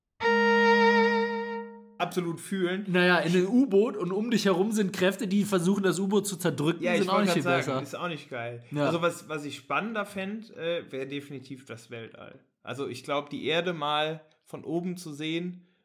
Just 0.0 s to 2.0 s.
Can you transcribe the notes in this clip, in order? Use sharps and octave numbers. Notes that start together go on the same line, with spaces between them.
G#3 A#4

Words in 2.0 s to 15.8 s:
absolut fühlen. Naja, in einem U-Boot und um dich herum sind Kräfte, die versuchen, das U-Boot zu zerdrücken, Ja, sind auch nicht viel sagen, besser. ist auch nicht geil. Ja. Also was, was ich spannender fände, äh, wäre definitiv das Weltall. Also ich glaube, die Erde mal von oben zu sehen,